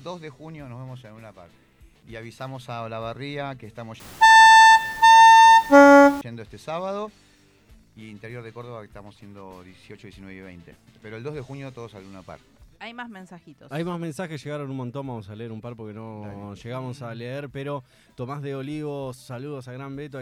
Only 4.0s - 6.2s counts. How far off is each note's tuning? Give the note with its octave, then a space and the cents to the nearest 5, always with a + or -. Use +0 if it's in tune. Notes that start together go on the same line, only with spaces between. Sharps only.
A5 +20
A5 +40
C#4 +30